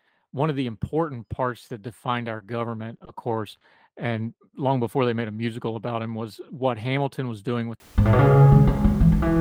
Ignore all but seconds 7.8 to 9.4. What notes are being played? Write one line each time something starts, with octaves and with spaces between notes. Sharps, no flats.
G#2
A2
B2
C#3
D#3
G#3
F#3
E3
D#3
E3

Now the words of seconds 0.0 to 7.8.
one of the important parts that defined our government, of course, and long before they made a musical about him, was what Hamilton was doing with